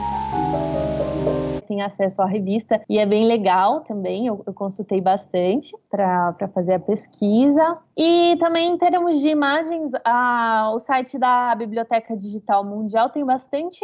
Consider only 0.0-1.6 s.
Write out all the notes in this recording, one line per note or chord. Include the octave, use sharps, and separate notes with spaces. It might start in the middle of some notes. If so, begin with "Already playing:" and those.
Already playing: C#2 G#5 A#5
G5 A5
C3 D#3 F#5 G#5
D5 E5
C#2 C#5 D#5
C5 D5
C3 D#3
C5 D5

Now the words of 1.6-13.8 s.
Tem acesso à revista e é bem legal também. Eu, eu consultei bastante para fazer a pesquisa. E também em termos de imagens, a, o site da Biblioteca Digital Mundial tem bastante